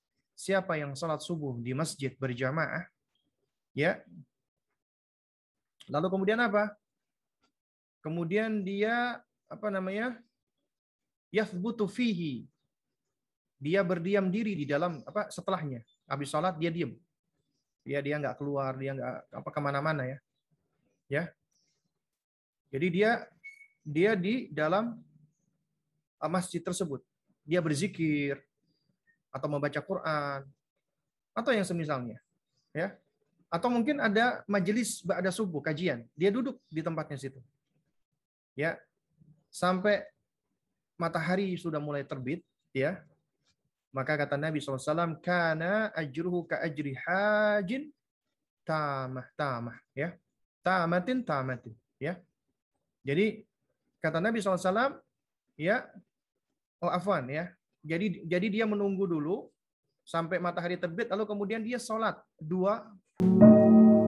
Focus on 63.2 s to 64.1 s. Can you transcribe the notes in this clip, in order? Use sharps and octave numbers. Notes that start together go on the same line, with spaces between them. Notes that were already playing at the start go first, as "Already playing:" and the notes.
Already playing: A2 F#3
A2 D#5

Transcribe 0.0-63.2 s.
siapa yang sholat subuh di masjid berjamaah, Ya. Lalu kemudian apa? Kemudian dia apa namanya? Yathbutu fihi. Dia berdiam diri di dalam apa setelahnya. Habis sholat dia diam. Dia dia nggak keluar, dia nggak apa ke mana-mana ya. Ya. Jadi dia dia di dalam uh, masjid tersebut. Dia berzikir atau membaca Quran atau yang semisalnya. Ya. Atau mungkin ada majelis ada subuh kajian, dia duduk di tempatnya situ. Ya. Sampai matahari sudah mulai terbit, ya. Maka kata Nabi SAW, Kana ajruhu ka ajri hajin tamah, tamah. Ya. Tamatin, tamatin. Ya. Jadi, kata Nabi SAW, ya, oh afwan ya. Jadi jadi dia menunggu dulu sampai matahari terbit, lalu kemudian dia sholat dua